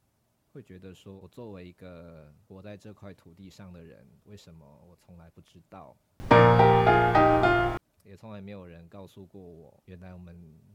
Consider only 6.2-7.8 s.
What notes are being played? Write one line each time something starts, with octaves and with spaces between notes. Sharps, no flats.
A#2 F3 A#4 D5
G4 A#4
F4 G#4
D#4 G4
F4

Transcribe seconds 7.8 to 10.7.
也从来没有人告诉过我，原来我们